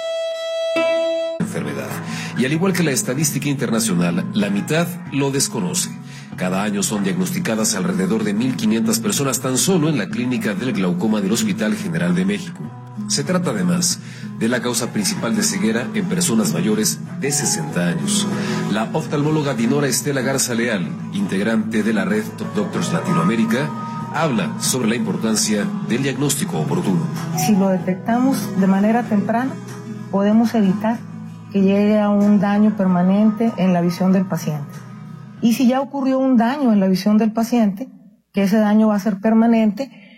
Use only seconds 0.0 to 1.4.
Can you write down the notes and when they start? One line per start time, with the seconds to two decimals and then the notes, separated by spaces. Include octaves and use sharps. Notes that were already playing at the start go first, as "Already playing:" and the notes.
Already playing: E5
0.33 E5
0.76 E4